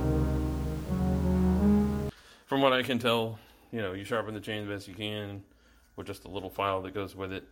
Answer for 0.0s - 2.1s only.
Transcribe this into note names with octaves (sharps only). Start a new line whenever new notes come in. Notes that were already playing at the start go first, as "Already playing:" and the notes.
Already playing: C#2 C3 D#3
D#2 C#3 F#3
F#3
G#3